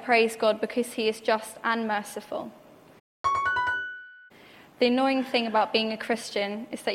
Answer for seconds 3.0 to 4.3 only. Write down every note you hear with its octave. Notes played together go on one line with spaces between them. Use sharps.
C#6
C#6
F#6
B5
F#6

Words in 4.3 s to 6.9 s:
The annoying thing about being a Christian is that